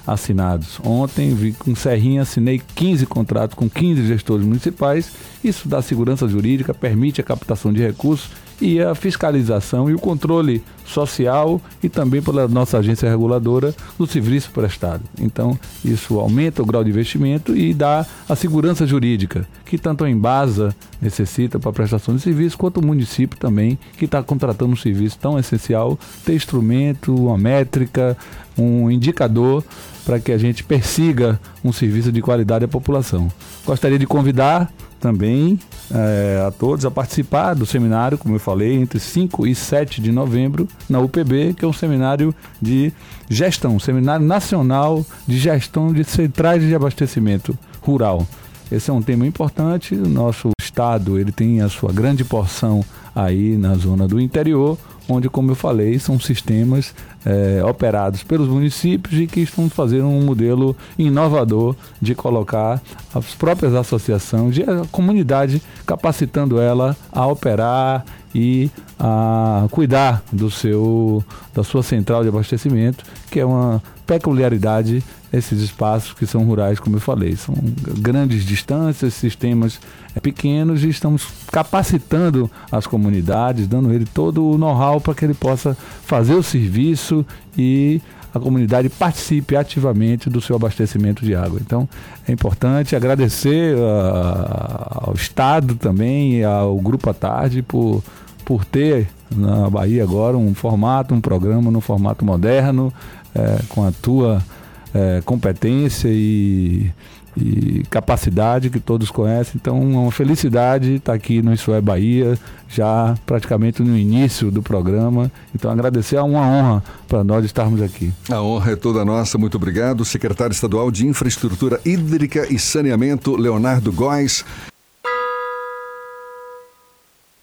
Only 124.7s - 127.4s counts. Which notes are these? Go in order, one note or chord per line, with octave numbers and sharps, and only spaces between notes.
B4 B5 D#6 F6 G#6 B6